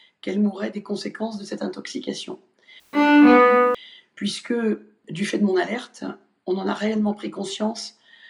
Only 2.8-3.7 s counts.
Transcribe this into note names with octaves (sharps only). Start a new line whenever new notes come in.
D4
B3